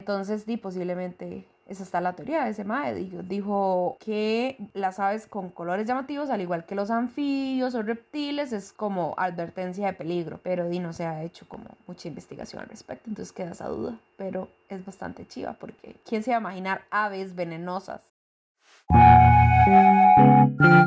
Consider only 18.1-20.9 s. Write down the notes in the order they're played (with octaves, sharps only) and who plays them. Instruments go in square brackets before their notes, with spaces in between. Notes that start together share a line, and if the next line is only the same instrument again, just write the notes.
[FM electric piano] E2 A#2 [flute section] F#5 G#5
[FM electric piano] G3
C#3 G#3 B3
[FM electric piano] D3 F3 [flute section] G5 F6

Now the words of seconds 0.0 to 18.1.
Entonces, sí, posiblemente esa está la teoría de ese mae. Dijo, que las aves con colores llamativos, al igual que los anfibios o reptiles, es como advertencia de peligro. Pero di, no se ha hecho como mucha investigación al respecto, entonces queda esa duda. Pero es bastante chiva porque ¿quién se va a imaginar aves venenosas?